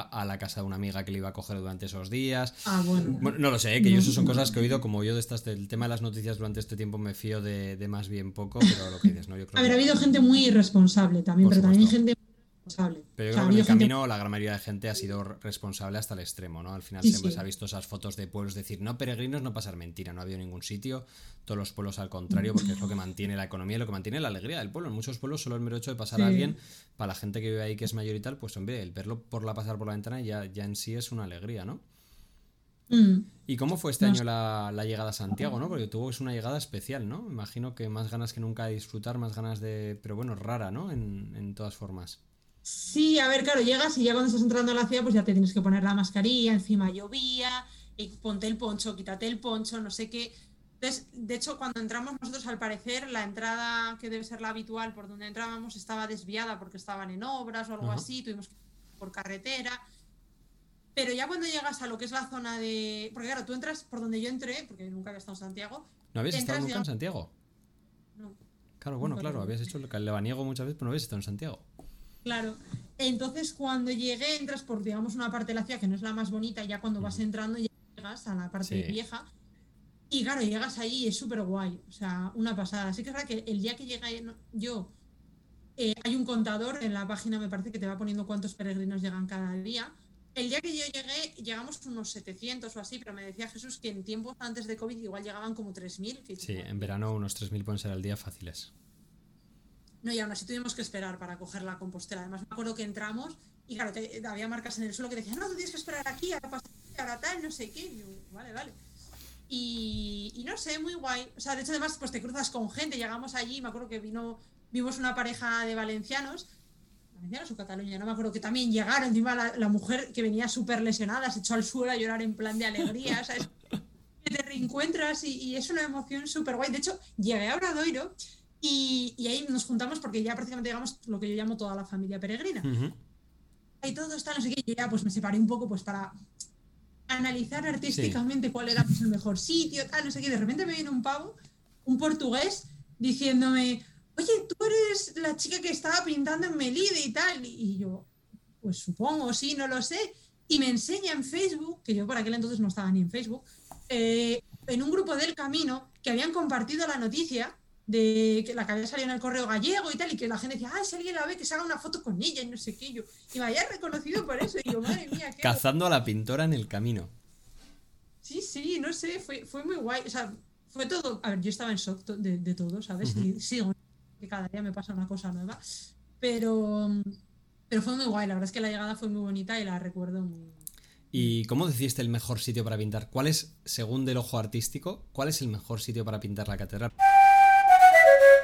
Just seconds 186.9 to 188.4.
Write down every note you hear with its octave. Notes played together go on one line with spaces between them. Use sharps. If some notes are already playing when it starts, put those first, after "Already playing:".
G5
F#5
F#5
E5
C#5
C#5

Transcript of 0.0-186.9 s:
a la casa de una amiga que le iba a coger durante esos días. Ah, bueno. bueno no lo sé, ¿eh? que yo eso son cosas que he oído, como yo de estas, del tema de las noticias durante este tiempo me fío de, más bien poco, pero lo que dices, ¿no? Yo creo a ver, ha habido gente muy irresponsable también, pero también gente pero yo creo que en el camino la gran mayoría de gente ha sido responsable hasta el extremo, ¿no? Al final siempre se ha visto esas fotos de pueblos decir, no peregrinos, no pasar mentira, no ha habido ningún sitio, todos los pueblos al contrario, porque es lo que mantiene la economía, lo que mantiene la alegría del pueblo. En muchos pueblos solo el mero hecho de pasar a alguien, para la gente que vive ahí que es mayor y tal, pues hombre, el verlo por la pasar por la ventana ya, ya en sí es una alegría, ¿no? Mm. ¿Y cómo fue este año la, llegada a Santiago, no? Porque tuvo es una llegada especial, ¿no? imagino que más ganas que nunca de disfrutar, más ganas de... pero bueno, rara, ¿no? En, en todas formas. Sí, a ver, claro, llegas y ya cuando estás entrando a la ciudad, pues ya te tienes que poner la mascarilla, encima llovía, y ponte el poncho, quítate el poncho, no sé qué. Entonces, de hecho, cuando entramos nosotros, al parecer, la entrada que debe ser la habitual por donde entrábamos estaba desviada porque estaban en obras o algo así, tuvimos que ir por carretera. Pero ya cuando llegas a lo que es la zona de. Porque claro, tú entras por donde yo entré, porque nunca había estado en Santiago. ¿No habías estado nunca en Santiago? No. Claro, bueno, claro, habías hecho el levaniego muchas veces, pero no habías estado en Santiago. Claro. Entonces, cuando llegué, entras por, digamos, una parte de la ciudad que no es la más bonita, ya cuando vas entrando llegas a la parte vieja. Y claro, llegas allí y es súper guay. O sea, una pasada. Así que es verdad que el día que llegué yo, eh, hay un contador en la página, me parece que te va poniendo cuántos peregrinos llegan cada día. El día que yo llegué, llegamos unos 700 o así, pero me decía Jesús que en tiempos antes de COVID igual llegaban como 3.000. Sí, en verano unos 3.000 pueden ser al día fáciles. No, y aún así tuvimos que esperar para coger la compostera. Además, me acuerdo que entramos y claro, había marcas en el suelo que decían, no, tú tienes que esperar aquí, ahora pasar, ahora tal, no sé qué. vale, vale. Y, no sé, muy guay. O sea, de hecho, además, pues te cruzas con gente. Llegamos allí, me acuerdo que vino, vimos una pareja de valencianos, valencianos o Cataluña, no me acuerdo, que también llegaron. Encima la, mujer que venía súper lesionada se echó al suelo a llorar en plan de alegría. ¿sabes? te reencuentras y, y es una emoción súper guay. De hecho, llegué a Obradoiro y, ahí nos juntamos porque ya prácticamente llegamos lo que yo llamo toda la familia peregrina. Ahí todo está, no sé qué, yo ya pues me separé un poco pues para analizar artísticamente cuál era pues, el mejor sitio, tal, no sé qué. De repente me viene un pavo, un portugués, diciéndome, oye, tú eres la chica que estaba pintando en Melide y tal. Y yo, pues supongo, sí, no lo sé. Y me enseña en Facebook, que yo por aquel entonces no estaba ni en Facebook, eh, en un grupo del camino que habían compartido la noticia de que la que había salido en el correo gallego y tal, y que la gente decía, ah, si alguien la ve, que se haga una foto con ella y no sé qué. yo, y me había reconocido por eso. Y yo, madre mía, qué. Cazando a la pintora en el camino. Sí, sí, no sé, fue, fue muy guay. O sea, fue todo. A ver, yo estaba en shock de, de todo, ¿sabes? Y sigo, que cada día me pasa una cosa nueva. Pero, pero fue muy guay. La verdad es que la llegada fue muy bonita y la recuerdo muy, ¿Y cómo decidiste el mejor sitio para pintar? ¿Cuál es, según del ojo artístico, cuál es el mejor sitio para pintar la catedral?